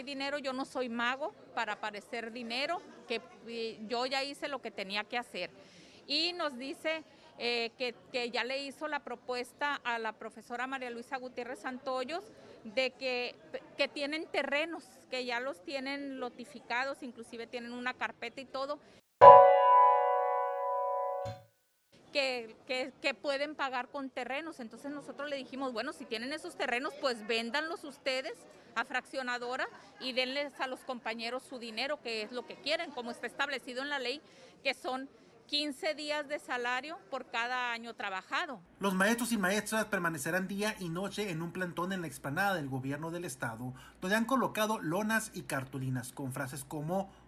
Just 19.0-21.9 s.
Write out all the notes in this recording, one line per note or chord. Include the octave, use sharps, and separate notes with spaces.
B4 C#5 D5 F#5 G#5 B5